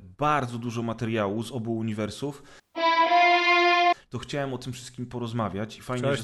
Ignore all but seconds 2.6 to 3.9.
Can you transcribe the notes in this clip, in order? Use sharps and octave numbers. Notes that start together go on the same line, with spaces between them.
E4
F4